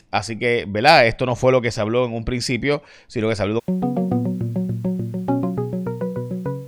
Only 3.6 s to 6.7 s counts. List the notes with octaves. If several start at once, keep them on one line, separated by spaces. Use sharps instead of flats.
F#3
C#3 B3
F#3 A#3
A#2 B3
F#3
A#2
F#3
A#2
F#3
A#2
F#3
B2 C#4
F#3 F4
B2 G#4
F#3
B2 A#4
F#3 B4
B2 B4
F#3
C#3 B4